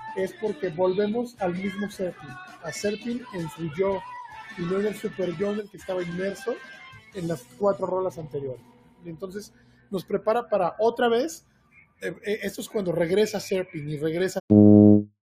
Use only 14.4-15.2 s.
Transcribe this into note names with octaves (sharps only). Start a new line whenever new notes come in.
G#2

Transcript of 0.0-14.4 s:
es porque volvemos al mismo Serpin, a Serpin en su yo, y no en el super yo en el que estaba inmerso en las cuatro rolas anteriores. Y entonces nos prepara para otra vez, eh, eh, esto es cuando regresa Serpin y regresa